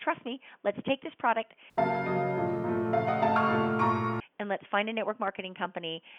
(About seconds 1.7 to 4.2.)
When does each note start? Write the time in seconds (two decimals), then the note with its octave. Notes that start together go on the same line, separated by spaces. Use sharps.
1.77 C#3 F#3 A#3 F5 A5
2.06 C#3 F#3 A#3 D#5
2.36 A#2 F3 A3
2.64 A#2 F3 A3
2.93 C#3 A3 F5
3.07 D#5 F#5
3.21 C#3 A3 F5 A5
3.36 C#6 F6
3.50 A#2 A3
3.79 A#2 A3 A#5 C#6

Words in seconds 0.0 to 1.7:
Trust me, let's take this product